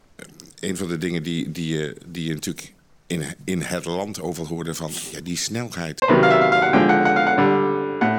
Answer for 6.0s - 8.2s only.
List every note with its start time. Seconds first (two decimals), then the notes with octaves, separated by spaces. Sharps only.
6.02 C5
6.08 C3 D#3 F#3 B4
6.23 F5
6.30 E5
6.41 F5
6.52 F5
6.62 F#5
6.73 D3 F3 G#3 G5
6.89 F#5
7.05 F#5
7.16 F5
7.27 F#5
7.38 D3 G3
8.01 A2 F#5